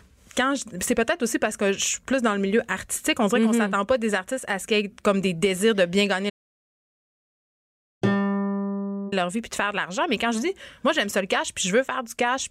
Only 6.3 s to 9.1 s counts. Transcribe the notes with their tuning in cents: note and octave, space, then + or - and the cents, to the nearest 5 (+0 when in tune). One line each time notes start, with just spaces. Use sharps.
G3 +25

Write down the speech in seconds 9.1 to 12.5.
leur vie puis de faire de l'argent. Mais quand je dis, moi j'aime ça le cash, puis je veux faire du cash,